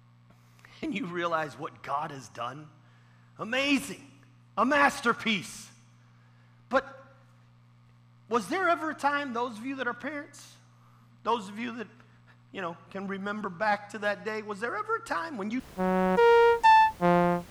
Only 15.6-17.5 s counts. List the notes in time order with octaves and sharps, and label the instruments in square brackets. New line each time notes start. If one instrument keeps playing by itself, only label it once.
[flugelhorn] F#3
A#4
A5
F3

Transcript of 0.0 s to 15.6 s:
and you realize what God has done? Amazing, a masterpiece. But was there ever a time, those of you that are parents, those of you that, you know, can remember back to that day, was there ever a time when you